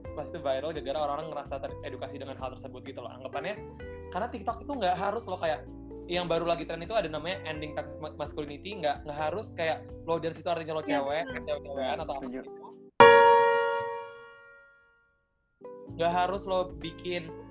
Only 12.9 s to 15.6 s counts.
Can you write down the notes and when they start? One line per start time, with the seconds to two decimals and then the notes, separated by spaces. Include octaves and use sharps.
13.00 A#4 C#5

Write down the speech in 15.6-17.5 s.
nggak harus lo bikin